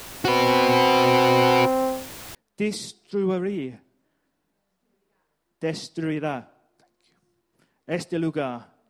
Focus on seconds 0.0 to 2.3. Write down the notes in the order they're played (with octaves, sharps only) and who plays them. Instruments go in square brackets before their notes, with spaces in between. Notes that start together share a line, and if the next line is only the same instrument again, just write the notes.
[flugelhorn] C4 [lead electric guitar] F#4 B4